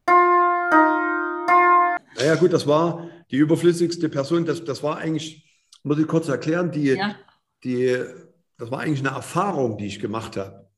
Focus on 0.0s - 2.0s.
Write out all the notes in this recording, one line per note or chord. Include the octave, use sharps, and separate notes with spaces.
F4
D#4
F4